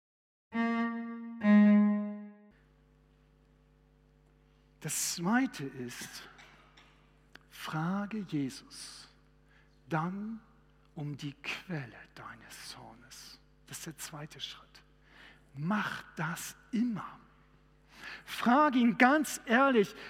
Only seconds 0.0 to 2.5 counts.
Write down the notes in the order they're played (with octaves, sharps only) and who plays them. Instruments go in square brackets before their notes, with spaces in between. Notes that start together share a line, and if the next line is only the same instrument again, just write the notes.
[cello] A#3
G#3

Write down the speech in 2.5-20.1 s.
Das Zweite ist, Frage Jesus dann um die Quelle deines Zornes. Das ist der zweite Schritt. Mach das immer. Frage ihn ganz ehrlich,